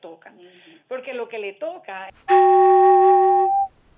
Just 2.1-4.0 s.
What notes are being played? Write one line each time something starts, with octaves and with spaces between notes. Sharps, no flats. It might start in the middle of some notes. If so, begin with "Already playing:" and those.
F#4 G5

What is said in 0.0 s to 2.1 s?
tocan, porque lo que le toca